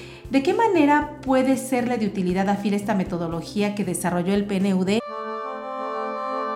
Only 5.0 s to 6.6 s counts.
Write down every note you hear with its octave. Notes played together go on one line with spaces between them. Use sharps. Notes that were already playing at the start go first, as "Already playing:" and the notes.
Already playing: D5
A3
A3
C4
C4
A3
C4
C4
A3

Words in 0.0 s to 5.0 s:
¿De qué manera puede serle de utilidad a FIRA esta metodología que desarrolló el PNUD